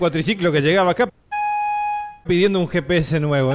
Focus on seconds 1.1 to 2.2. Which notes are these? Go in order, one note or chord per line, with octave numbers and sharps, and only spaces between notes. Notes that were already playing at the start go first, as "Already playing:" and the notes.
G#5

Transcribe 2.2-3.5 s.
pidiendo un GPS nuevo.